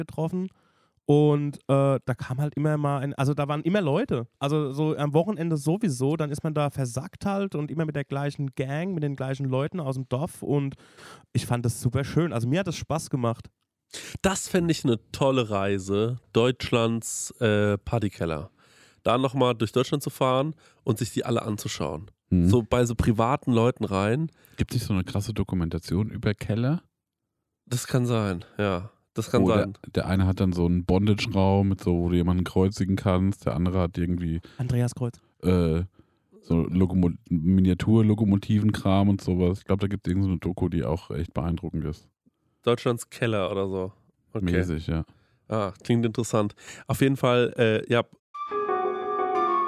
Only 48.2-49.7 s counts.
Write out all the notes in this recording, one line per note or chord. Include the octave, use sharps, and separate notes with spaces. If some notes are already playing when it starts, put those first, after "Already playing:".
D6
G#4
F#4
F#4
G#4
F#4
F4 D6
C#6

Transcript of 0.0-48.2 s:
getroffen und äh, da kam halt immer mal ein, also da waren immer Leute. Also so am Wochenende sowieso, dann ist man da versackt halt und immer mit der gleichen Gang, mit den gleichen Leuten aus dem Dorf und ich fand das super schön. Also mir hat das Spaß gemacht. Das fände ich eine tolle Reise, Deutschlands äh, Partykeller. Da nochmal durch Deutschland zu fahren und sich die alle anzuschauen. Mhm. So bei so privaten Leuten rein. Gibt es nicht so eine krasse Dokumentation über Keller? Das kann sein, ja. Das kann Oder sein. der eine hat dann so einen Bondage-Raum, mit so, wo du jemanden kreuzigen kannst. Der andere hat irgendwie Andreas Kreuz. äh, so Lokomo Miniatur-Lokomotivenkram und sowas. Ich glaube, da gibt es irgendeine Doku, die auch echt beeindruckend ist. Deutschlands Keller oder so. Okay. Mäßig, ja. Ah, klingt interessant. Auf jeden Fall, äh, ja,